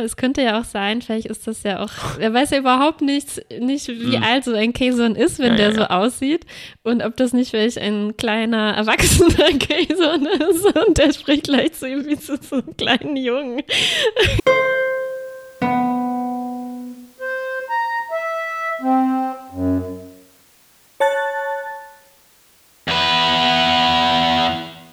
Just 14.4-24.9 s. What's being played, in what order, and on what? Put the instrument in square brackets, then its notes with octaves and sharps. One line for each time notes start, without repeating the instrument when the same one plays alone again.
[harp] C5
B3
[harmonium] C5
A#5
E5
C4
F#2
[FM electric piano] C#5 A5 F#6 A6
[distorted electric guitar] E2 B4